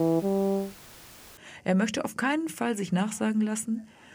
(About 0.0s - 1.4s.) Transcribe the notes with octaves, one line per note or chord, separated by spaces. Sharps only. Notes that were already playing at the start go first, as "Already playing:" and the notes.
Already playing: E3
G3